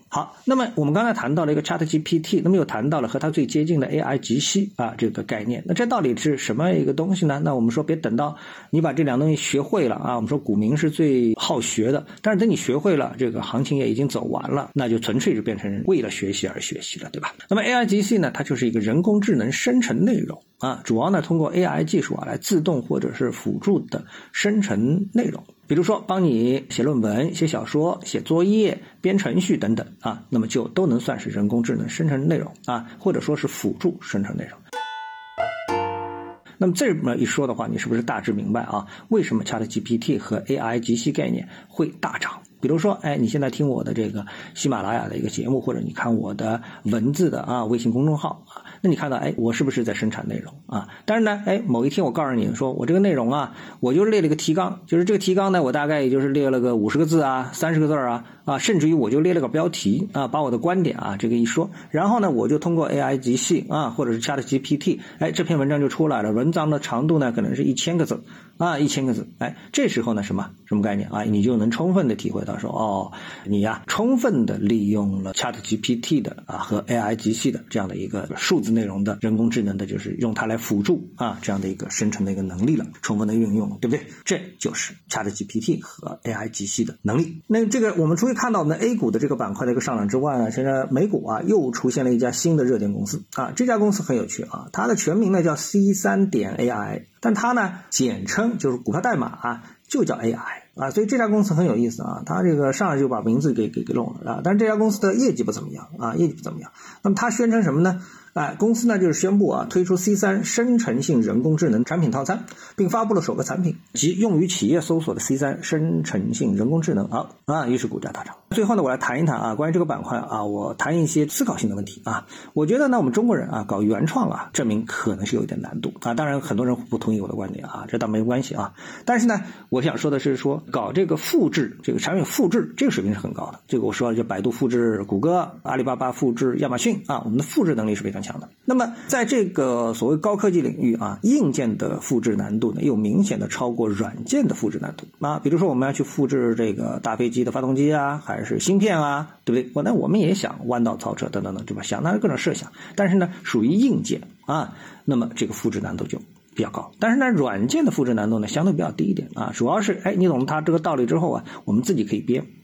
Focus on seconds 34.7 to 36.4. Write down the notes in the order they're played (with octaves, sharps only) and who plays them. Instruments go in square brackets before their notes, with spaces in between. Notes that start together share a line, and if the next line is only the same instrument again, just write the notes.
[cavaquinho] B4 A5
[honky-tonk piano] E5 F5 F#6
[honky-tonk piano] G2 F3 [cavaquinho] F4 A#4 A5